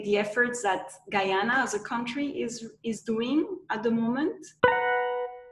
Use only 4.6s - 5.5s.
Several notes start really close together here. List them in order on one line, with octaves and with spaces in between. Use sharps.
B4 A#5 F#5